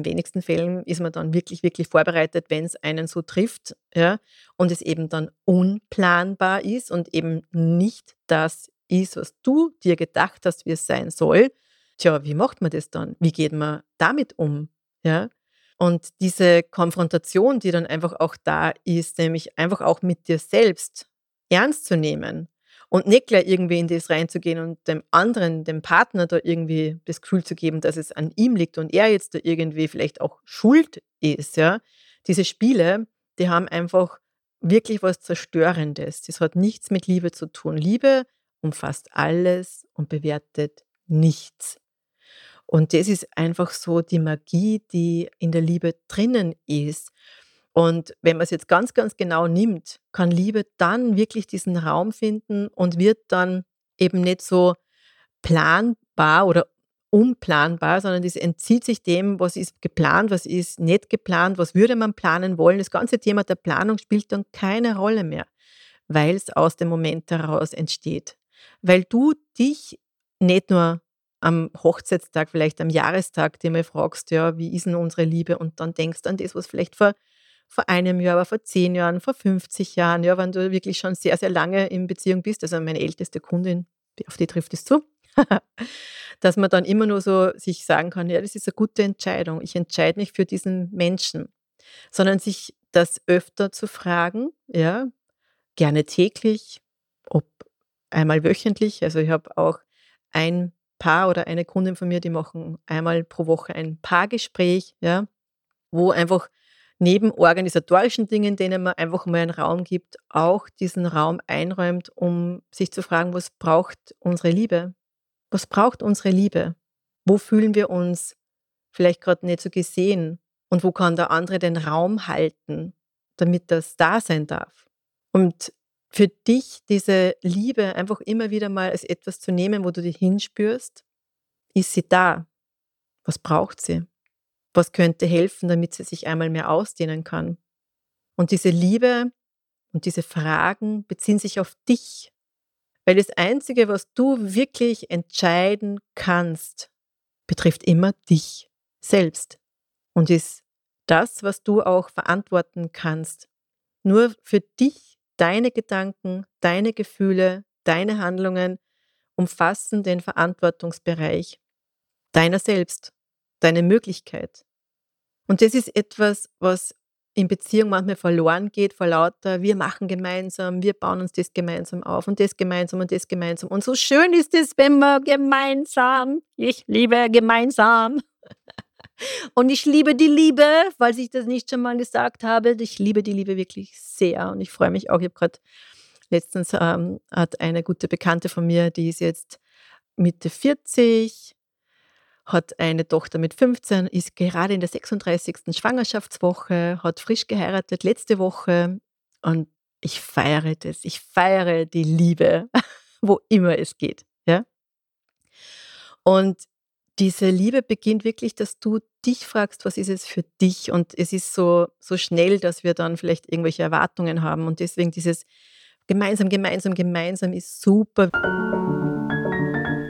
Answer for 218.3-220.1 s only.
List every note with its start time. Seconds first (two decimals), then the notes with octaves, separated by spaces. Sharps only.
218.34 F6
218.43 F#3 F#6
218.58 A3
218.73 F#3
218.87 D3
219.02 D3
219.16 A3
219.30 D3 G#6
219.45 F#3
219.52 A#6
219.59 D3
219.74 A#3 A6
219.85 D3 G#6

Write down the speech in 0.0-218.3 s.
wenigsten Fällen ist man dann wirklich, wirklich vorbereitet, wenn es einen so trifft, ja, und es eben dann unplanbar ist und eben nicht das ist, was du dir gedacht hast, wie es sein soll. Tja, wie macht man das dann? Wie geht man damit um? Ja? Und diese Konfrontation, die dann einfach auch da ist, nämlich einfach auch mit dir selbst ernst zu nehmen und nicht gleich irgendwie in das reinzugehen und dem anderen, dem Partner da irgendwie das Gefühl zu geben, dass es an ihm liegt und er jetzt da irgendwie vielleicht auch schuld ist, ja. Diese Spiele, die haben einfach wirklich was Zerstörendes. Das hat nichts mit Liebe zu tun. Liebe umfasst alles und bewertet nichts. Und das ist einfach so die Magie, die in der Liebe drinnen ist. Und wenn man es jetzt ganz, ganz genau nimmt, kann Liebe dann wirklich diesen Raum finden und wird dann eben nicht so planbar oder unplanbar, sondern das entzieht sich dem, was ist geplant, was ist nicht geplant, was würde man planen wollen. Das ganze Thema der Planung spielt dann keine Rolle mehr, weil es aus dem Moment heraus entsteht. Weil du dich nicht nur am Hochzeitstag, vielleicht am Jahrestag dir mal fragst, ja, wie ist denn unsere Liebe? Und dann denkst an das, was vielleicht vor vor einem Jahr, aber vor zehn Jahren, vor 50 Jahren, ja, wenn du wirklich schon sehr, sehr lange in Beziehung bist, also meine älteste Kundin, auf die trifft es zu, dass man dann immer nur so sich sagen kann, ja, das ist eine gute Entscheidung, ich entscheide mich für diesen Menschen, sondern sich das öfter zu fragen, ja, gerne täglich, einmal wöchentlich, also ich habe auch ein Paar oder eine Kundin von mir, die machen einmal pro Woche ein Paargespräch, ja, wo einfach neben organisatorischen Dingen, denen man einfach mal einen Raum gibt, auch diesen Raum einräumt, um sich zu fragen, was braucht unsere Liebe? Was braucht unsere Liebe? Wo fühlen wir uns vielleicht gerade nicht so gesehen? Und wo kann der andere den Raum halten, damit das da sein darf? Und für dich diese Liebe einfach immer wieder mal als etwas zu nehmen, wo du dich hinspürst? Ist sie da? Was braucht sie? Was könnte helfen, damit sie sich einmal mehr ausdehnen kann? Und diese Liebe und diese Fragen beziehen sich auf dich, weil das Einzige, was du wirklich entscheiden kannst, betrifft immer dich selbst und ist das, was du auch verantworten kannst. Nur für dich, deine Gedanken, deine Gefühle, deine Handlungen umfassen den Verantwortungsbereich deiner selbst, deine Möglichkeit. Und das ist etwas, was in Beziehung manchmal verloren geht vor lauter, wir machen gemeinsam, wir bauen uns das gemeinsam auf und das gemeinsam und das gemeinsam. Und so schön ist es, wenn wir gemeinsam, ich liebe gemeinsam. Und ich liebe die Liebe, falls ich das nicht schon mal gesagt habe. Ich liebe die Liebe wirklich sehr. Und ich freue mich auch. Ich habe gerade letztens ähm, hat eine gute Bekannte von mir, die ist jetzt Mitte 40, hat eine Tochter mit 15, ist gerade in der 36. Schwangerschaftswoche, hat frisch geheiratet letzte Woche und ich feiere das. Ich feiere die Liebe, wo immer es geht. Ja? Und diese Liebe beginnt wirklich, dass du dich fragst, was ist es für dich? Und es ist so, so schnell, dass wir dann vielleicht irgendwelche Erwartungen haben. Und deswegen dieses gemeinsam, gemeinsam, gemeinsam ist super